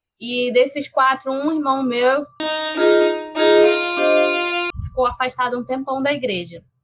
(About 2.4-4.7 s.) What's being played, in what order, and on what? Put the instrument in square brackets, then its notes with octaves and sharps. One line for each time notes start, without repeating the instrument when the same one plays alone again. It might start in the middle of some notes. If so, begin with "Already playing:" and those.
Already playing: [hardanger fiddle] D#4
[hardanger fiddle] D#4 [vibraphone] F4 G#4 D#5
[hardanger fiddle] D#4 [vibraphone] F4 G#4 D#5
[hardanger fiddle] F4
[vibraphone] D4 G4 C5 D#5